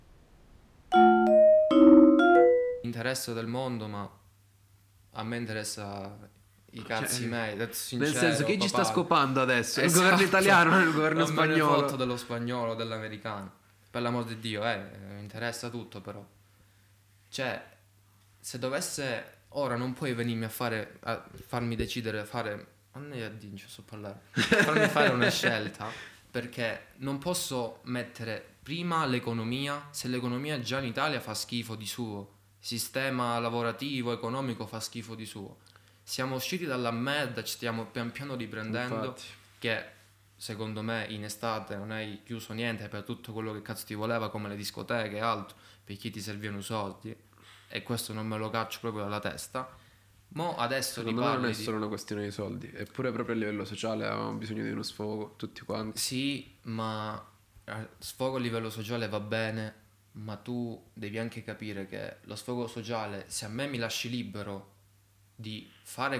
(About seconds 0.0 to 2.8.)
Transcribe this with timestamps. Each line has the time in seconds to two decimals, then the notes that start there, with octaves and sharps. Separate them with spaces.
0.92 A3 F4 F#5
1.27 D#5
1.71 C4 D#4 E4 C#5
2.19 F4 F5
2.35 B4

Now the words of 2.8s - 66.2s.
interessa del mondo, ma a me interessa i cazzi Cioè, miei, detto Nel sincero, senso, chi ci sta papà. scopando adesso? Il Esatto. governo italiano o il governo Non me ne spagnolo? fotto dello spagnolo, dell'americano. Per l'amor di Dio, eh, mi interessa tutto però. Cioè, se dovesse... Ora non puoi venirmi a fare... a farmi decidere, a fare... Non dire, ci so parlare. Farmi fare una scelta, perché non posso mettere prima l'economia, se l'economia già in Italia fa schifo di suo, sistema lavorativo, economico fa schifo di suo. Siamo usciti dalla merda, ci stiamo pian piano riprendendo Infatti. che secondo me in estate non hai chiuso niente per tutto quello che cazzo ti voleva come le discoteche e altro per chi ti servivano i soldi e questo non me lo caccio proprio dalla testa mo adesso Secondo me non è di- solo una questione di soldi, eppure proprio a livello sociale avevamo bisogno di uno sfogo, tutti quanti. sì ma eh, sfogo a livello sociale va bene ma tu devi anche capire che lo sfogo sociale se a me mi lasci libero di fare